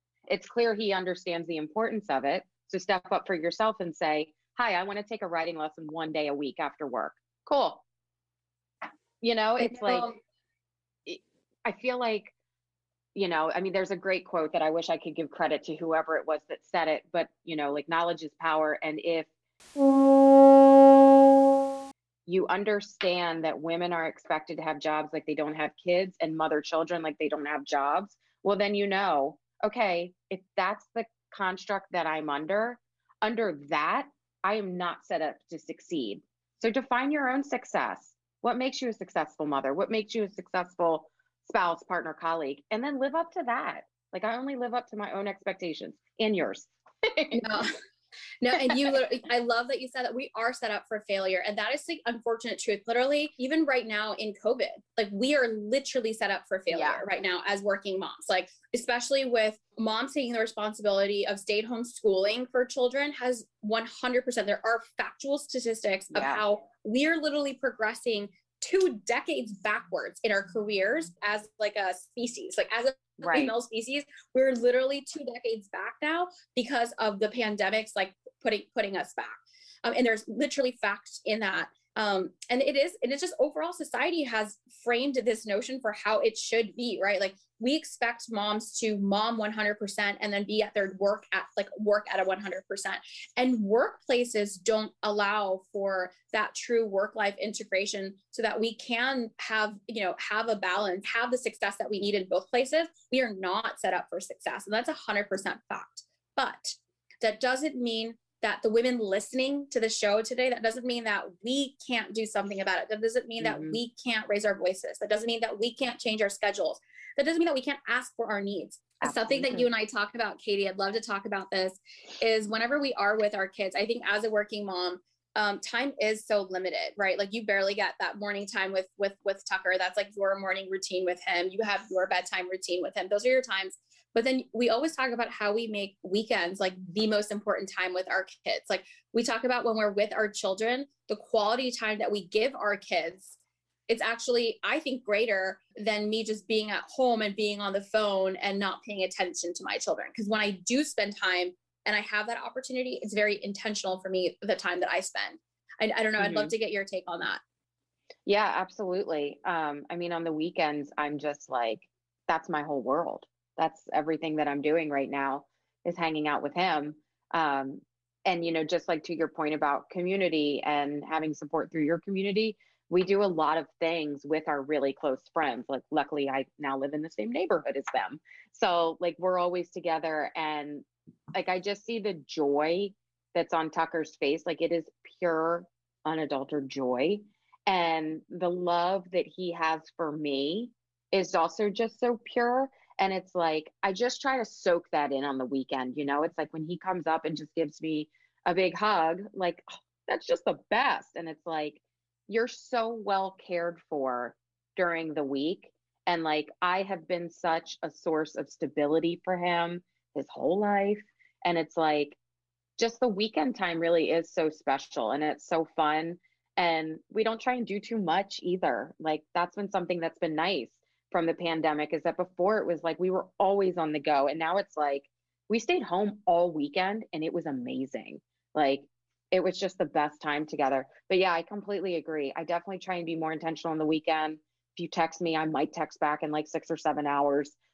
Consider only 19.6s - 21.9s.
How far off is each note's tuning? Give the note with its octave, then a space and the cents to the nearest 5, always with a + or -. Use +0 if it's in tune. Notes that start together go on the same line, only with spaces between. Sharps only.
C#4 -30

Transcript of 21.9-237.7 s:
you understand that women are expected to have jobs like they don't have kids and mother children like they don't have jobs, well, then you know, okay, if that's the construct that I'm under, under that, I am not set up to succeed. So define your own success. What makes you a successful mother? What makes you a successful spouse, partner, colleague? And then live up to that. Like I only live up to my own expectations and yours. no, no, and you, I love that you said that we are set up for failure. And that is the unfortunate truth. Literally, even right now in COVID, like we are literally set up for failure yeah. right now as working moms. Like, especially with moms taking the responsibility of stay at home schooling for children has 100%. There are factual statistics of yeah. how we are literally progressing two decades backwards in our careers as like a species like as a right. female species we're literally two decades back now because of the pandemics like putting putting us back um, and there's literally facts in that um, and it is and it's just overall society has framed this notion for how it should be right? Like we expect moms to mom 100% and then be at their work at like work at a 100% and workplaces don't allow for that true work life integration so that we can have you know have a balance have the success that we need in both places. We are not set up for success and that's a 100% fact. But that doesn't mean that the women listening to the show today, that doesn't mean that we can't do something about it. That doesn't mean mm-hmm. that we can't raise our voices. That doesn't mean that we can't change our schedules. That doesn't mean that we can't ask for our needs. Absolutely. Something that you and I talk about, Katie, I'd love to talk about this, is whenever we are with our kids, I think as a working mom, um, time is so limited, right? Like you barely get that morning time with with with Tucker. That's like your morning routine with him. You have your bedtime routine with him. Those are your times. But then we always talk about how we make weekends like the most important time with our kids. Like we talk about when we're with our children, the quality time that we give our kids it's actually i think greater than me just being at home and being on the phone and not paying attention to my children because when i do spend time and i have that opportunity it's very intentional for me the time that i spend i, I don't know mm-hmm. i'd love mm-hmm. to get your take on that yeah absolutely um, i mean on the weekends i'm just like that's my whole world that's everything that i'm doing right now is hanging out with him um, and you know just like to your point about community and having support through your community we do a lot of things with our really close friends. Like, luckily, I now live in the same neighborhood as them. So, like, we're always together. And, like, I just see the joy that's on Tucker's face. Like, it is pure, unadulterated joy. And the love that he has for me is also just so pure. And it's like, I just try to soak that in on the weekend. You know, it's like when he comes up and just gives me a big hug, like, oh, that's just the best. And it's like, you're so well cared for during the week. And like, I have been such a source of stability for him his whole life. And it's like, just the weekend time really is so special and it's so fun. And we don't try and do too much either. Like, that's been something that's been nice from the pandemic is that before it was like we were always on the go. And now it's like we stayed home all weekend and it was amazing. Like, it was just the best time together. But yeah, I completely agree. I definitely try and be more intentional on the weekend. If you text me, I might text back in like six or seven hours.